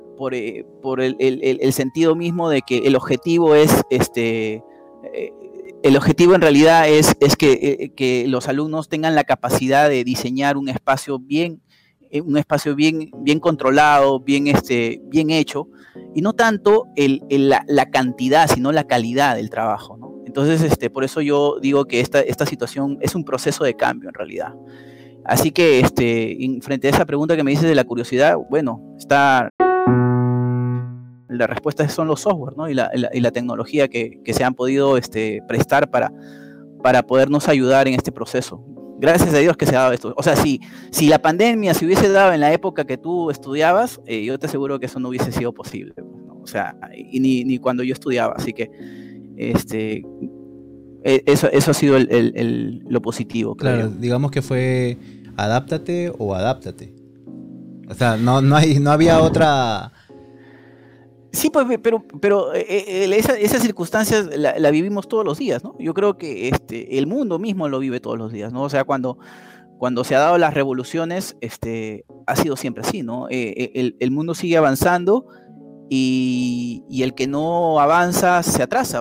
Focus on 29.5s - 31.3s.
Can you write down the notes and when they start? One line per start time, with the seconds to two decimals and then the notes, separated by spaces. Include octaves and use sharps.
29.60 F#4
29.86 B2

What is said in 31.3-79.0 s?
la respuesta son los software ¿no? y, la, y, la, tecnología que, que, se han podido este, prestar para, para podernos ayudar en este proceso. Gracias a Dios que se ha dado esto. O sea, si, si la pandemia se hubiese dado en la época que tú estudiabas, eh, yo te aseguro que eso no hubiese sido posible. Pues, o sea, y ni, ni, cuando yo estudiaba. Así que este, e, eso, eso ha sido el, el, lo positivo. Claro, digamos que fue adáptate o adáptate. O sea, no, no, hay, no había otra... Sí, pues, pero, pero eh, eh, esas circunstancias la, vivimos todos los días, ¿no? Yo creo que este, el mundo mismo lo vive todos los días, ¿no? O sea, cuando, cuando se ha dado las revoluciones, este, ha sido siempre así, ¿no? Eh, el, el, mundo sigue avanzando y, el que no avanza se atrasa.